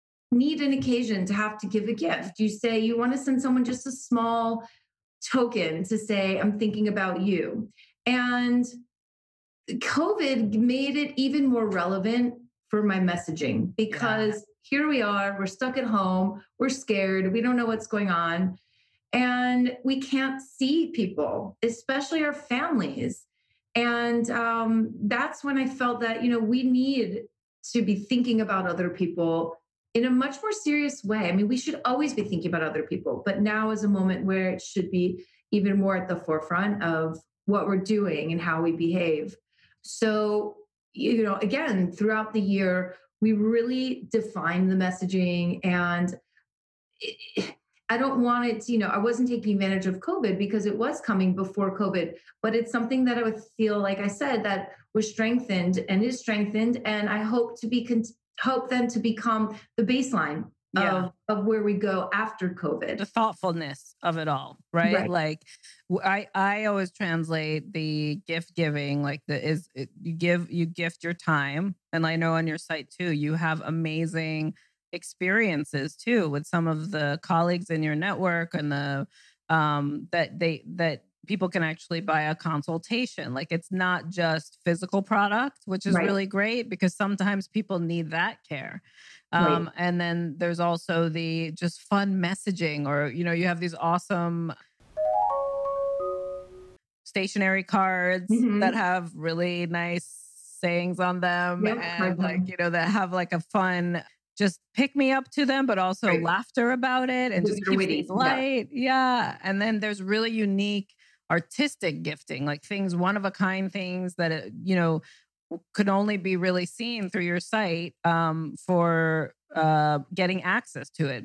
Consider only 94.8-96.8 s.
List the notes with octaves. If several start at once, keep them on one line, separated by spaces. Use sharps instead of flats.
D#5
F#5
G#5
A#5
C#5 C#6
C#5
C#6
C#5
F#4 D#6